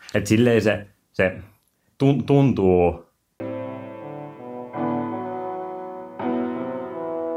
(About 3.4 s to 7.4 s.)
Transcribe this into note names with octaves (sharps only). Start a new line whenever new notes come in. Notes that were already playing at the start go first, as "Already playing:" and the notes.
Already playing: A2 G3 C4
C3
D3
B2
A2 D3 E3 B3
F#3
F#2 F#3 B3 E4
C3
E3